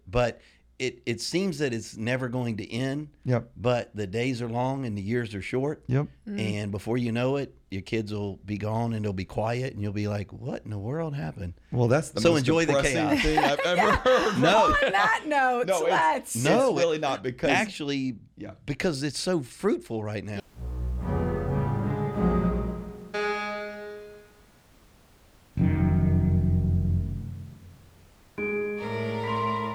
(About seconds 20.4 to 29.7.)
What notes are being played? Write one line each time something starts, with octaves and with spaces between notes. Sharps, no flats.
B1
F1 C#2 G2 C#3 G3 B3
C#2 A2 C#3 G3
D3 G#3
A#1 F2 C3 F#3 G#3
G#3
F1 F#2 D#3
G#3 D7
A2 A#4 D5
B5 C6 B6 F7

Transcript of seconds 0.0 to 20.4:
But it it seems that it's never going to end. Yep. But the days are long and the years are short. Yep. Mm-hmm. And before you know it, your kids will be gone and they'll be quiet and you'll be like, "What in the world happened?" Well, that's the So most enjoy the depressing chaos. thing I've ever heard. No. On that note, No, let's. No, It's really not because Actually, Yeah. because it's so fruitful right now.